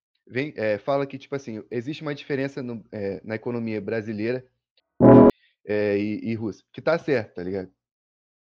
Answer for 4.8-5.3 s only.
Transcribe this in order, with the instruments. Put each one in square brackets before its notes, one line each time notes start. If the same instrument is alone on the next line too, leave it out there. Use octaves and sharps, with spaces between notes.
[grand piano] B2 G#3 C#4 E4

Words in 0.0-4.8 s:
vem, é, fala que, tipo assim, existe uma diferença no, é, na economia brasileira